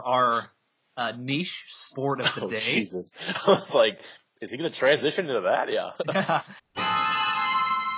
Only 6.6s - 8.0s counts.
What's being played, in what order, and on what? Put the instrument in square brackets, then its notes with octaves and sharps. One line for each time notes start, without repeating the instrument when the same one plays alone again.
[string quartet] G#5 A5 C6 D#6 E6 F#6
C6 E6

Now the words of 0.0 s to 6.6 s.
our uh, niche sport of the Oh, day. Jesus. I was like, is he going to transition into that? Yeah.